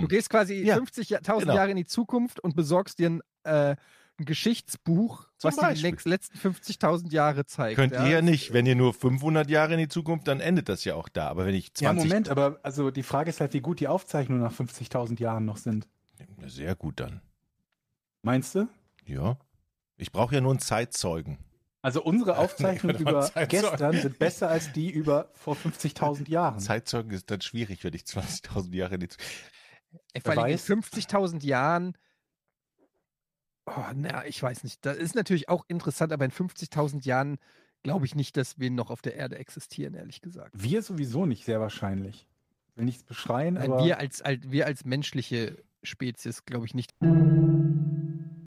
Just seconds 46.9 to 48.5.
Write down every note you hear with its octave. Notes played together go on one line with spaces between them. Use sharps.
D3 E3 E4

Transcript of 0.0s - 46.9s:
Du gehst quasi Ja. 50.000 Genau. Jahre in die Zukunft und besorgst dir ein, äh, ein Geschichtsbuch, Zum was die Beispiel. nächsten, letzten 50.000 Jahre zeigt. Könnt ja? ihr ja nicht. Wenn ihr nur 500 Jahre in die Zukunft, dann endet das ja auch da. Aber wenn ich 20, Ja, Moment, aber also die Frage ist halt, wie gut die Aufzeichnungen nach 50.000 Jahren noch sind. sehr gut dann. Meinst du? Ja. Ich brauche ja nur einen Zeitzeugen. Also unsere Aufzeichnungen über Zeitzeugen. gestern sind besser als die über vor 50.000 Jahren. Zeitzeugen ist dann schwierig, wenn ich 20.000 Jahre in die Zukunft. Ey, vor allem in weiß. 50.000 Jahren. Oh, na, ich weiß nicht. Das ist natürlich auch interessant, aber in 50.000 Jahren glaube ich nicht, dass wir noch auf der Erde existieren, ehrlich gesagt. Wir sowieso nicht, sehr wahrscheinlich. Will nichts beschreien, Nein, aber wir als, als, wir als menschliche Spezies glaube ich nicht,